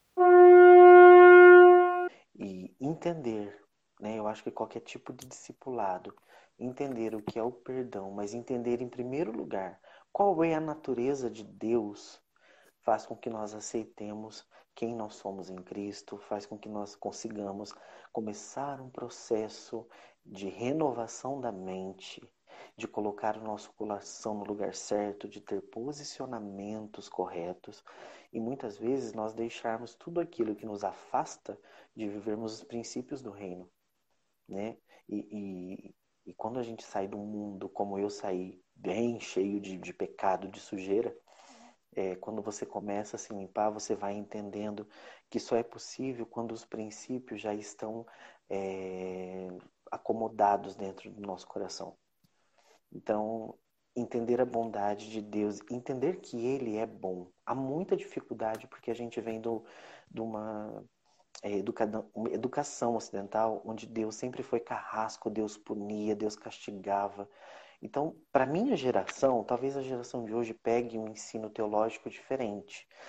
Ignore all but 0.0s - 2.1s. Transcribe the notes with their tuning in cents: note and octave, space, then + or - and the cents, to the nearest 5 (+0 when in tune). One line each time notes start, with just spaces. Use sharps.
F4 +40